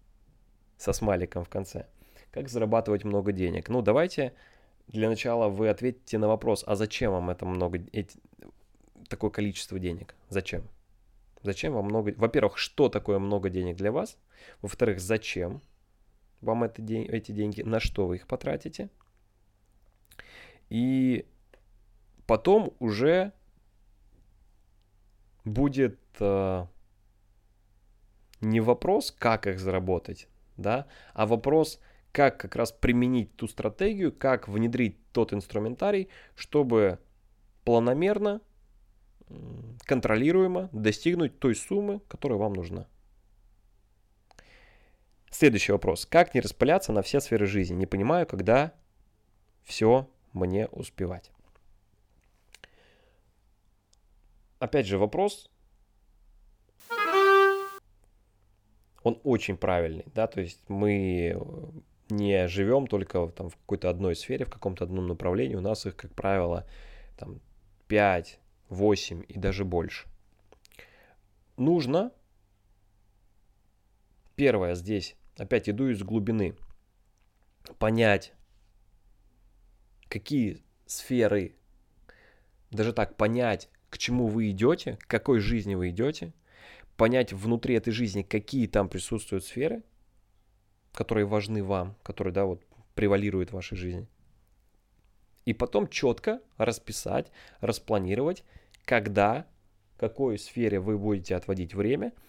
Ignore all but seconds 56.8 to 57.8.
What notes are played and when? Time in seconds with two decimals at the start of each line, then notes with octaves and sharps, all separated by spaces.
56.90 A#4
56.97 G#4
57.05 E4
57.13 G4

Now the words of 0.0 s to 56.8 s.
со смайликом в конце. Как зарабатывать много денег? Ну, давайте для начала вы ответите на вопрос, а зачем вам это много, эти, такое количество денег? Зачем? Зачем вам много... Во-первых, что такое много денег для вас? Во-вторых, зачем вам это, эти деньги? На что вы их потратите? И потом уже будет э, не вопрос, как их заработать, да, а вопрос, как как раз применить ту стратегию, как внедрить тот инструментарий, чтобы планомерно, контролируемо достигнуть той суммы, которая вам нужна. Следующий вопрос. Как не распыляться на все сферы жизни? Не понимаю, когда все мне успевать. Опять же, вопрос